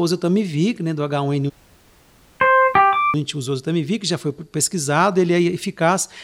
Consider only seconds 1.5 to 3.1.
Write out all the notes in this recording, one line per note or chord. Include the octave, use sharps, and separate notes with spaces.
C5
G4
D6